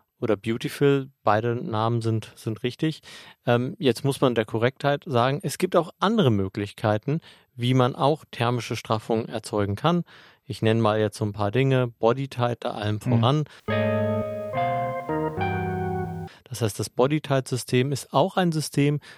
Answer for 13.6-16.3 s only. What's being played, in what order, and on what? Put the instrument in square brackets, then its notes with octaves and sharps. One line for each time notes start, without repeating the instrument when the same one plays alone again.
[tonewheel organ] G#2 A3 [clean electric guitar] G#4 C#5 D#5
[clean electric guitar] C#2 B2 F5 [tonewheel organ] C5
[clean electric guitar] D#2 [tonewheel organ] D#4 A#4
[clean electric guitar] E2 G5 [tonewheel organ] G2 F#4